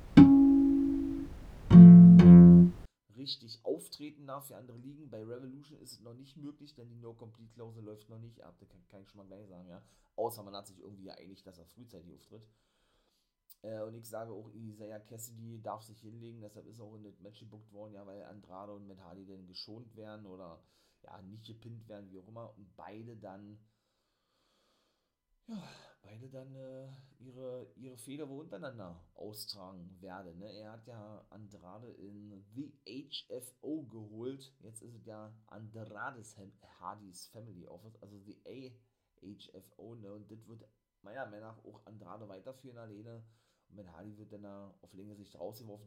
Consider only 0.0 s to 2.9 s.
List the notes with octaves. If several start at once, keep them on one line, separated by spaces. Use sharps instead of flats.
C#4 E4
A2 F3
F2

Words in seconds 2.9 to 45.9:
richtig auftreten darf für andere Ligen. Bei Revolution ist es noch nicht möglich, denn die No-Complete-Klausel läuft noch nicht ab. Das kann, kann, ich schon mal gleich sagen, ja. Außer man hat sich irgendwie geeinigt, dass er frühzeitig auftritt. Äh, und ich sage auch, Isaiah Cassidy darf sich hinlegen, deshalb ist auch in das Match gebuckt worden, ja, weil Andrade und Matt Hardy dann geschont werden oder ja, nicht gepinnt werden, wie auch immer. Und beide dann ja, beide dann äh, ihre, ihre Fehler wohl untereinander austragen werden. Ne? Er hat ja Andrade in The HFO geholt. Jetzt ist es ja Andrades Hardys Family Office, also The AHFO. Ne? Und das wird meiner Meinung nach auch Andrade weiterführen alleine. Und mit Hardy wird dann auf längere Sicht rausgeworfen.